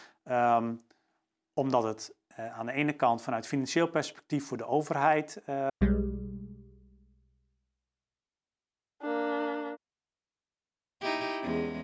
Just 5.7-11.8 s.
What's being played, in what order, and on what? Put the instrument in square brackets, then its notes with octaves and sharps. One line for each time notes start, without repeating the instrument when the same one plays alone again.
[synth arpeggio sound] B1 G3 G#3
[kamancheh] A#3 D4
[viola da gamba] D#4 E4 G4
E2 G#3 C#4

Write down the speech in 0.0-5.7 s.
Um, omdat het aan de ene kant vanuit financieel perspectief voor de overheid